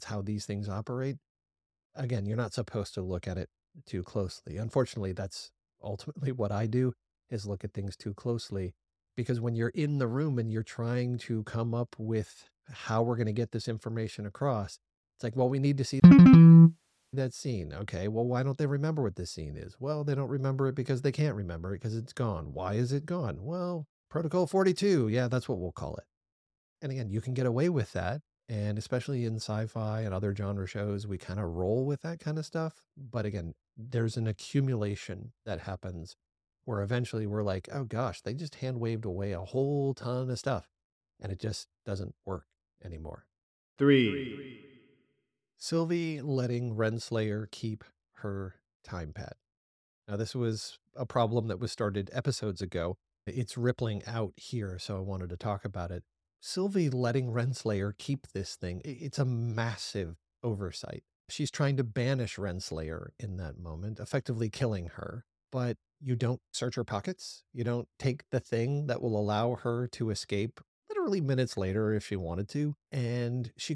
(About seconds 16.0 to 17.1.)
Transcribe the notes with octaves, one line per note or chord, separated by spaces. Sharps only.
F3
C#4
F3
C4
E3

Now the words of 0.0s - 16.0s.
how these things operate. Again, you're not supposed to look at it too closely. Unfortunately, that's ultimately what I do is look at things too closely because when you're in the room and you're trying to come up with how we're going to get this information across, it's like, well, we need to see